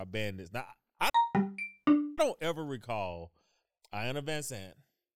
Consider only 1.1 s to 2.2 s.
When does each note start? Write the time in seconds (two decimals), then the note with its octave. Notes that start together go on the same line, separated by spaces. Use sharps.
1.14 A#5
1.35 G3
1.58 D7
1.87 D4